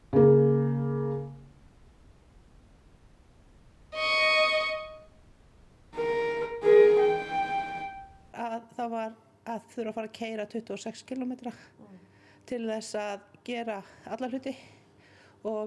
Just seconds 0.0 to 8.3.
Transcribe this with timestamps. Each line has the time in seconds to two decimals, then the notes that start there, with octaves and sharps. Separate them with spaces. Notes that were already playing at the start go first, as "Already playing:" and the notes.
0.13 C#3 A#3
3.95 D#5 C#6
5.96 A#4
6.64 G#4 A#4
7.00 G5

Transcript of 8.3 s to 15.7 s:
að það var að þurfa að fara að keira 26 km mm. til þess að gera alla hluti og